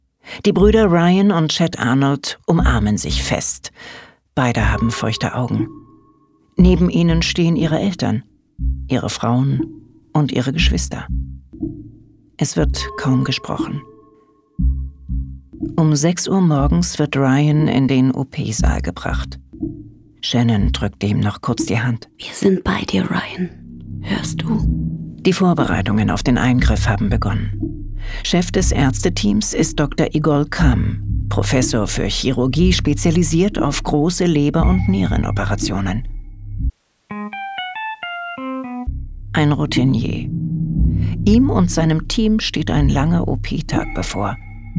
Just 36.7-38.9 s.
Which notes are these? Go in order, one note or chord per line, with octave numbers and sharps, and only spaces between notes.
G#3
G5
F#5
A5
F5
C4
B3